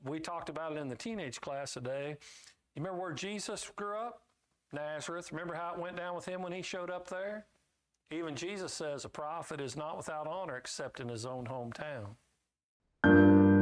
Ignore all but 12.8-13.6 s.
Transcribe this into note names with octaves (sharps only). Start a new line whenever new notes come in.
G2 F3 A#3 D4 G6